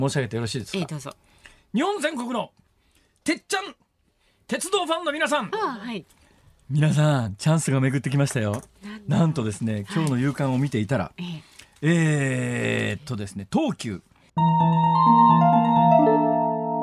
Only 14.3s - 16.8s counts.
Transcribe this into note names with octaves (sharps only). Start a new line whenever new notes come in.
E3 A#5
A#5
E3 A5
A#5
E3 A#5
C6
A#3 A#5
A#5
E3 A5
F5
A#3 A5
A#5
E3 A5
E5
D4
A4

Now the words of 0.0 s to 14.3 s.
申し上げてよろしいですか、ええどうぞ。日本全国の、てっちゃん鉄道ファンの皆さんはい皆さん、チャンスが巡ってきましたよ。なんとですね、今日の夕刊を見ていたら、えええーっとですね、東急、